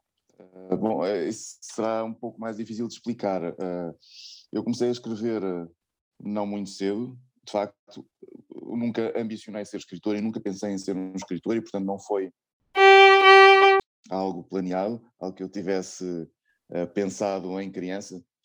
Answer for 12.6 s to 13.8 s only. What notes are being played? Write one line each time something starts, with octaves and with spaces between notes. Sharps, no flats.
G4
G4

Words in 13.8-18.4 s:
algo planeado, algo que eu tivesse uh, pensado em criança,